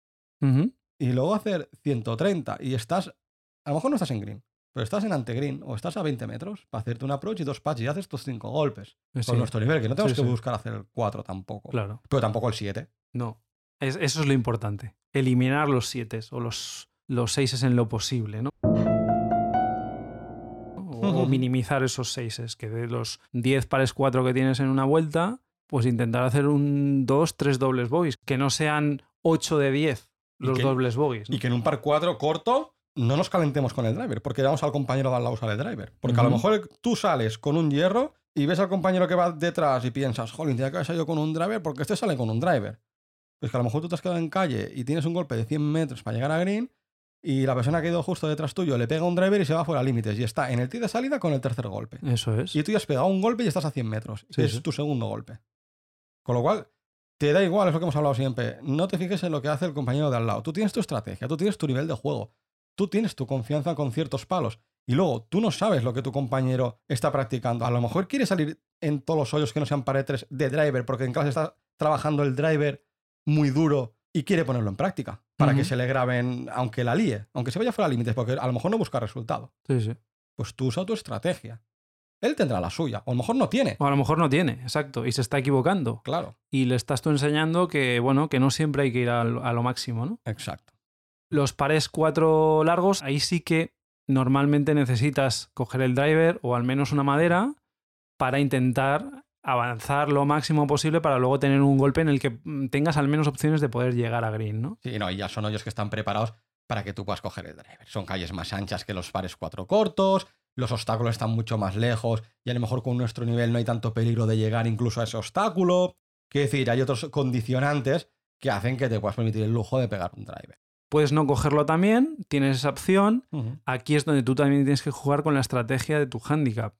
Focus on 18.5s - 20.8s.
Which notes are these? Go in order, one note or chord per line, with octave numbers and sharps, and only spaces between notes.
A#1 A2 E3 D#5
E5
F5
F5
F#5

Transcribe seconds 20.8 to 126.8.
O, o Ujú. minimizar esos 6 que de los 10 pares 4 que tienes en una vuelta, pues intentar hacer un 2, 3 dobles bogies. Que no sean 8 de 10 Y los que- dobles bogies. ¿no? Y que en un par 4 corto no nos calentemos con el driver, porque vamos al compañero de al lado usar el driver. Porque a lo mejor tú sales con un hierro y ves al compañero que va detrás y piensas, jolín, tenía que haber salido con un driver porque este sale con un driver. Pues que a lo mejor tú te has quedado en calle y tienes un golpe de 100 metros para llegar a green y la persona que ha ido justo detrás tuyo le pega un driver y se va fuera límites y está en el tee de salida con el tercer golpe. Eso es. Y tú ya has pegado un golpe y estás a 100 metros. Sí, es sí. tu segundo golpe. Con lo cual, te da igual, es lo que hemos hablado siempre. No te fijes en lo que hace el compañero de al lado. Tú tienes tu estrategia, tú tienes tu nivel de juego, tú tienes tu confianza con ciertos palos. Y luego, tú no sabes lo que tu compañero está practicando. A lo mejor quiere salir en todos los hoyos que no sean paredes de driver, porque en clase está trabajando el driver muy duro y quiere ponerlo en práctica para que se le graben, aunque la líe, aunque se vaya fuera de límites, porque a lo mejor no busca resultado. Sí, sí. Pues tú usa tu estrategia. Él tendrá la suya, o a lo mejor no tiene. O a lo mejor no tiene, exacto, y se está equivocando. Claro, Y le estás tú enseñando que, bueno, que no siempre hay que ir a lo máximo, ¿no? exacto. Los pares cuatro largos, ahí sí que normalmente necesitas coger el driver o al menos una madera para intentar avanzar lo máximo posible para luego tener un golpe en el que mm, tengas al menos opciones de poder llegar a green, ¿no? Sí, no, y ya son hoyos que están preparados para que tú puedas coger el driver. Son calles más anchas que los pares cuatro cortos, los obstáculos están mucho más lejos y a lo mejor con nuestro nivel no hay tanto peligro de llegar incluso a ese obstáculo. Quiero decir, hay otros condicionantes que hacen que te puedas permitir el lujo de pegar un driver. Puedes no cogerlo también, tienes esa opción. Aquí es donde tú también tienes que jugar con la estrategia de tu handicap.